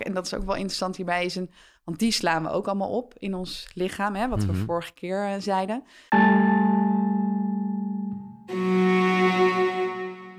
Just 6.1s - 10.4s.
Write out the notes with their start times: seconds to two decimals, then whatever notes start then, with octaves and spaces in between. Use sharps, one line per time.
6.12 G3 A3 G#5 A5 A6
8.53 F#3 F#4